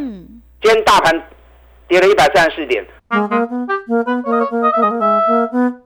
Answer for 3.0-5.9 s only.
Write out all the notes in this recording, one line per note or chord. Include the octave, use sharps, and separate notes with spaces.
G#3 A#3
G#3 A#3
B3
G4
A#3
B3 B4
A#3 C#5
D#5
C#5
A#3
D#5
A#3 E5
G#3 D#5
A#3
G#3 E5
A#3
B3